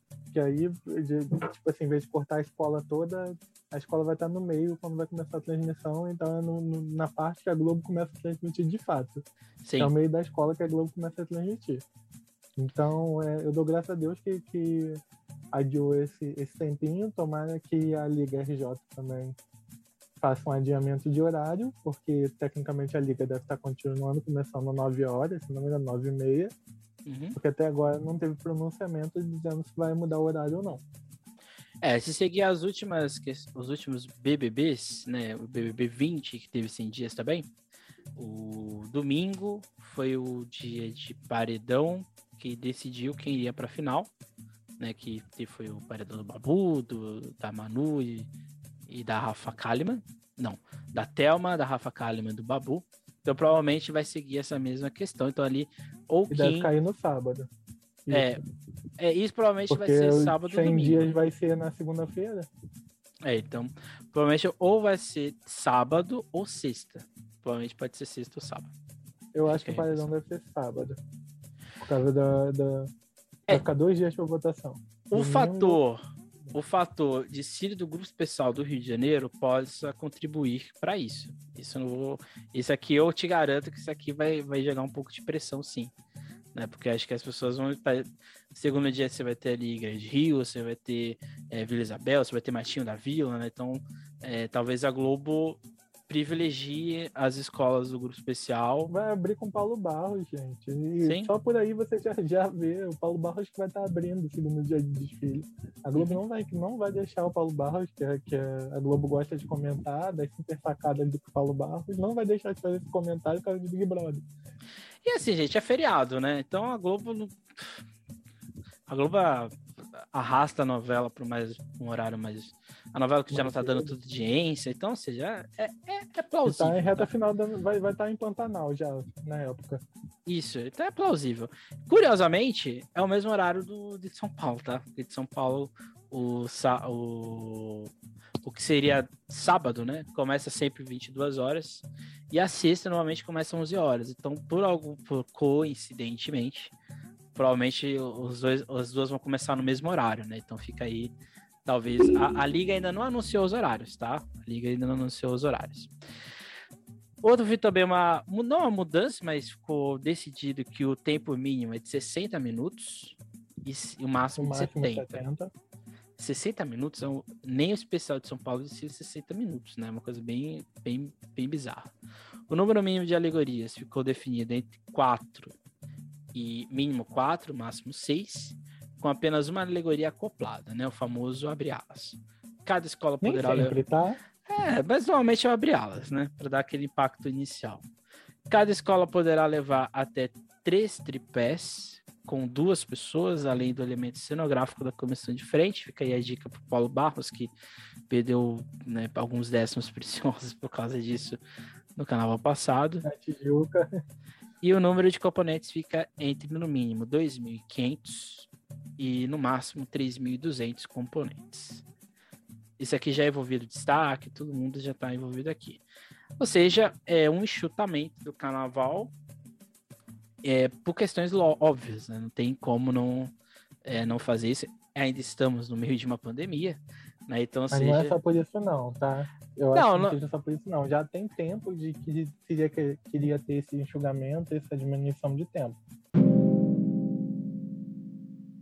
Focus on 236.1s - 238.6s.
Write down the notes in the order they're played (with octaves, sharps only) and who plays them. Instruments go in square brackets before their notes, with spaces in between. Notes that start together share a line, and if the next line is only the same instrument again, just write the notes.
[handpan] C3 D#3 F3 G3 G#3 C4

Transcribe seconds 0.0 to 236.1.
Que aí, tipo assim, em vez de cortar a escola toda, a escola vai estar no meio quando vai começar a transmissão, então é no, no, na parte que a Globo começa a transmitir de fato. Sim. É o meio da escola que a Globo começa a transmitir. Então, é, eu dou graças a Deus que, que adiou esse, esse tempinho, tomara que a Liga RJ também faça um adiamento de horário, porque tecnicamente a liga deve estar continuando começando às 9 horas, se não me engano, 9 e meia, uhum. porque até agora não teve pronunciamento dizendo se vai mudar o horário ou não. É, se seguir as últimas, os últimos BBBs, né, o BBB 20, que teve 100 dias também, o domingo foi o dia de paredão que decidiu quem iria para a final, né, que foi o paredão do Babu, do, da Manu e e da Rafa Kalimann. Não, da Thelma, da Rafa Kalimann do Babu. Então provavelmente vai seguir essa mesma questão. Então ali, ou e quem... deve cair no sábado. É, é, isso provavelmente Porque vai ser sábado ou 100 domingo. dias vai ser na segunda-feira. É, então, provavelmente ou vai ser sábado ou sexta. Provavelmente pode ser sexta ou sábado. Eu acho Fica que o paredão deve ser sábado. Por causa da. da... É. Vai ficar dois dias pra votação. O Domingo- fator, o fator de ser do grupo especial do Rio de Janeiro possa contribuir para isso. Isso não vou, isso aqui eu te garanto que isso aqui vai, vai gerar um pouco de pressão, sim. Né? Porque acho que as pessoas vão. Segundo dia você vai ter ali Grande Rio, você vai ter é, Vila Isabel, você vai ter Martinho da Vila, né? Então, é, talvez a Globo privilegie as escolas do grupo especial. Vai abrir com o Paulo Barros, gente. E Sim. só por aí você já, já vê. O Paulo Barros que vai estar abrindo o segundo dia de desfile. A Globo Uhum. não, vai, não vai deixar o Paulo Barros, que, é- que é- a Globo gosta de comentar, das super sacadas do Paulo Barros, não vai deixar de fazer esse comentário por causa de Big Brother. E assim, gente, é feriado, né? Então a Globo. A Globo a- arrasta a novela para mais um horário mais. A novela que já não tá dando toda audiência, então, ou seja, é, é, é plausível. tá em reta tá? final, vai estar tá em Pantanal já, na época. Isso, então é plausível. Curiosamente, é o mesmo horário do de São Paulo, tá? Porque de São Paulo, o, o, o que seria sábado, né? Começa sempre 22 horas. E a sexta normalmente começa 11 horas. Então, por algum, por coincidentemente, provavelmente os dois, as duas vão começar no mesmo horário, né? Então fica aí, talvez. A, a Liga ainda não anunciou os horários, tá? A Liga ainda não anunciou os horários. Outro vi também uma, não uma mudança, mas ficou decidido que o tempo mínimo é de 60 minutos e s- e o máximo de máximo 70. 70. 60 minutos, é nem o especial de São Paulo decide 60 minutos, né? Uma coisa bem, bem, bem bizarra. O número mínimo de alegorias ficou definido entre 4 e mínimo 4, máximo 6, com apenas uma alegoria acoplada, né? O famoso abre alas. Cada escola Nem poderá levar. sempre, tá? É, mas normalmente eu abri alas, né? Para dar aquele impacto inicial. Cada escola poderá levar até três tripés com duas pessoas, além do elemento cenográfico da comissão de frente. Fica aí a dica para Paulo Barros, que perdeu né, alguns décimos preciosos por causa disso no carnaval passado. Na Tijuca. E o número de componentes fica entre, no mínimo, 2.500 e, no máximo, 3.200 componentes. Isso aqui já é envolvido destaque, todo mundo já está envolvido aqui. Ou seja, é um enxutamento do carnaval é, por questões óbvias, né? Não tem como não, é, não fazer isso. Ainda estamos no meio de uma pandemia, né? Então, Mas não é seja... só por isso, não, tá? Eu Não, acho que não- seja só por isso, não. Já tem tempo de que seria que queria ter esse enxugamento, essa diminuição de tempo.